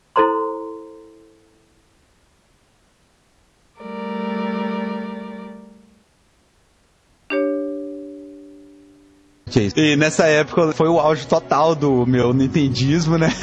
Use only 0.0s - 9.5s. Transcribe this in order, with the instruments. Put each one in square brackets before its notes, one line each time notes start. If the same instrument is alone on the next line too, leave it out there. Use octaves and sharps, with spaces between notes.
[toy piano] E4 A4 C5 A#5 C6
[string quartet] G3 A3 A#4 D5
[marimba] D4 G4 C#5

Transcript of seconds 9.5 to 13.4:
Que isso. E nessa época foi o auge total do meu nintendismo, né?